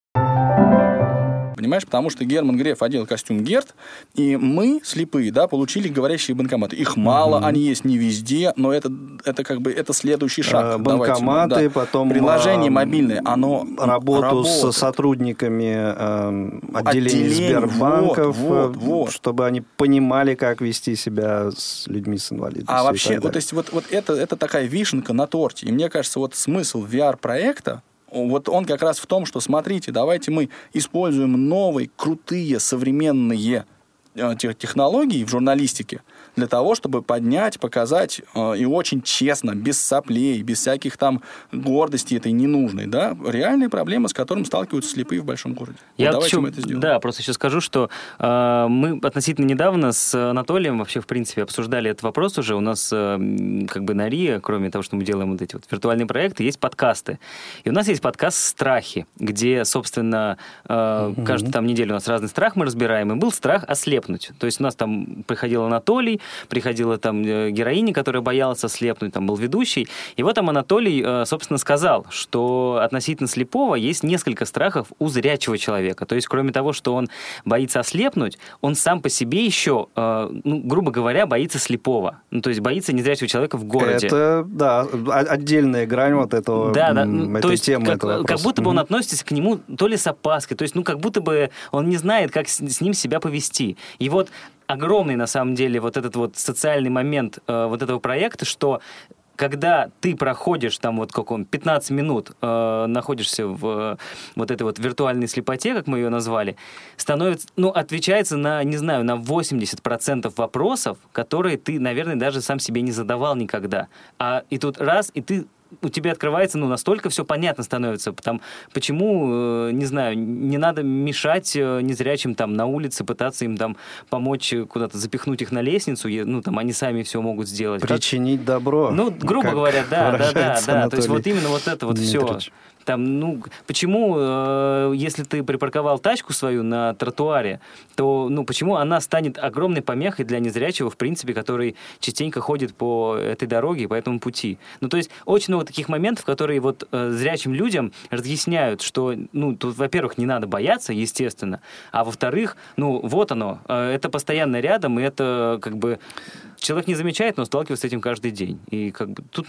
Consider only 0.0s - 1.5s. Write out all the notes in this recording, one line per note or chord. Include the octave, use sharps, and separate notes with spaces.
C3 A5
G5
D5
G3 B3 E5
C5
D5
C3 D5